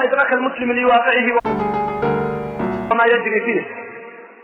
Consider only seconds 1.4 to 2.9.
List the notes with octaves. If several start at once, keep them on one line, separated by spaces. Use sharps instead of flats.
D2 D3 G3 A4
G#4
G#4
G#4
D2 D3 G3 A#4
C2 A#2 F#3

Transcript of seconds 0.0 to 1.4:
إدراك المسلم لواقعه